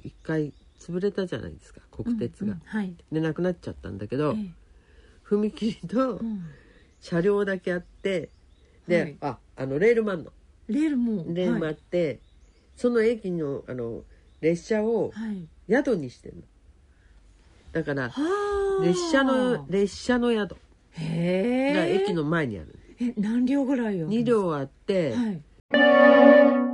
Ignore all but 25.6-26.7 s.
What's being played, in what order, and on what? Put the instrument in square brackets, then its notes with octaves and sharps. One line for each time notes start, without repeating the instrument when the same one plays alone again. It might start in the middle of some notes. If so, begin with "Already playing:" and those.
[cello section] B3 C#4 [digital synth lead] D5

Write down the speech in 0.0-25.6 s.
回潰れたじゃないですか国鉄が。うんうんはい、でなくなっちゃったんだけど、ええ、踏切と車両だけあって、で、はい、ああのレールマンの。レールもレールマンって、はい、その駅のあの列車を宿にしてるの。だから列車の列車の宿。が駅の前にある。え何両ぐらいよ2両あって、はい、